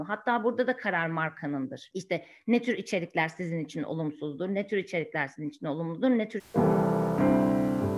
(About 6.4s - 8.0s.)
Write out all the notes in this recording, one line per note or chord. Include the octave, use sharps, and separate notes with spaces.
F1 F2 E3 G3 A#3
D2 C3 G3 C4 E4
A2 G3 D4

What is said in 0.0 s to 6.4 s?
Hatta burada da karar markanındır. İşte ne tür içerikler sizin için olumsuzdur, ne tür içerikler sizin için olumludur, ne tür